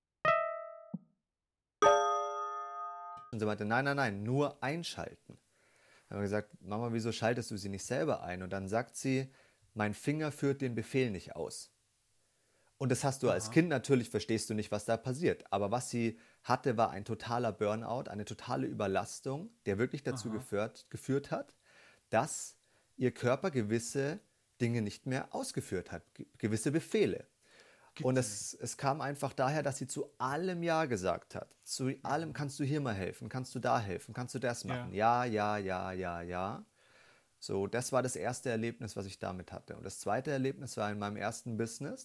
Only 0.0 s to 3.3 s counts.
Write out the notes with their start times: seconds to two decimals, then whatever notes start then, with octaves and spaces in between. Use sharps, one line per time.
0.25 D#5 E5
1.82 G#4 D5 F5 A5 D#6 G6